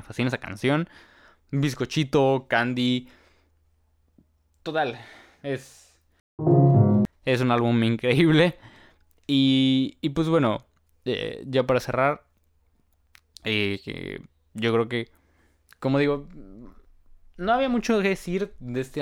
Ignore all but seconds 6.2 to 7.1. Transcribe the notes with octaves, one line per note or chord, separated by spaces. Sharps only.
D#3
C#3 F3
G#2 B2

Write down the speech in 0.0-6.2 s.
fascina esa canción. Bizcochito, Candy. Total, es,